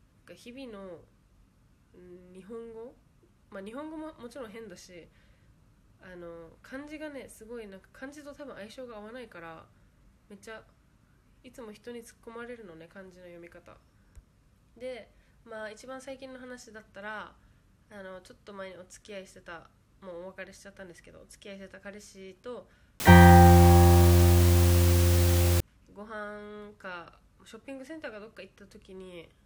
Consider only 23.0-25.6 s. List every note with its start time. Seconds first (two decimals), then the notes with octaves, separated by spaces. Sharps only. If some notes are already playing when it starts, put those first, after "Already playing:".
23.05 F2 G5 A#5 B6